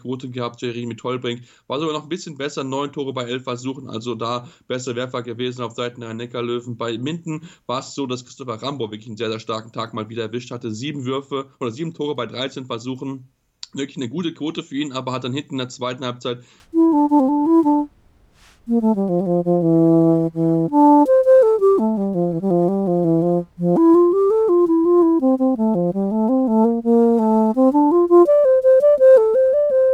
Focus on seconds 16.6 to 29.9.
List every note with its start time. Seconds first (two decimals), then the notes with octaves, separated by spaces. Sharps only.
16.74 E4
16.93 D4
17.10 D4
17.20 C4
17.28 D4
17.46 E4
17.64 D4
18.68 A#3
18.81 A3
18.95 G3
19.09 F3
19.20 G3
19.26 F3
19.45 F3
19.62 E3
20.34 E3
20.70 D4
21.07 C5
21.25 C5
21.42 A4
21.60 G4
21.79 A3
21.97 G3
22.14 F3
22.32 E3
22.41 G3
22.50 F3
22.68 G3
22.87 F3
23.04 E3
23.22 F3
23.59 F3
23.76 E4
23.95 F4
24.13 G4
24.30 A4
24.49 F4
24.67 E4
24.85 F4
25.02 E4
25.21 C4
25.39 C4
25.57 A3
25.75 F3
25.93 G3
26.11 A3
26.29 C4
26.47 A3
26.64 A#3
26.83 A#3
27.19 A3
27.55 C4
27.73 D4
27.91 F4
28.09 F4
28.27 D5
28.45 C5
28.63 C5
28.81 D5
28.99 C5
29.17 A4
29.35 C5
29.53 D5
29.71 C5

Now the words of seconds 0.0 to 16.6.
Quote gehabt, Jeremy Tollbrink war sogar noch ein bisschen besser, neun Tore bei elf Versuchen, also da besser Werfer gewesen auf Seiten der Rhein-Neckar-Löwen. Bei Minden war es so, dass Christopher Rambo wirklich einen sehr, sehr starken Tag mal wieder erwischt hatte. Sieben Würfe oder sieben Tore bei 13 Versuchen wirklich eine gute Quote für ihn, aber hat dann hinten in der zweiten Halbzeit